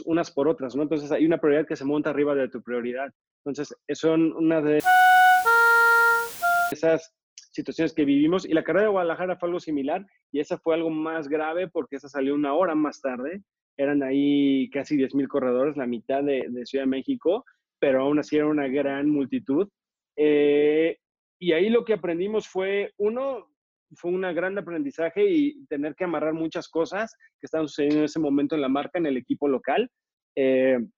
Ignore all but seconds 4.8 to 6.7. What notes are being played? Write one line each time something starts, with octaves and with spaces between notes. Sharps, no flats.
F#5
A#4
F5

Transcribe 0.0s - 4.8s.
unas por otras, ¿no? Entonces hay una prioridad que se monta arriba de tu prioridad. Entonces, son una de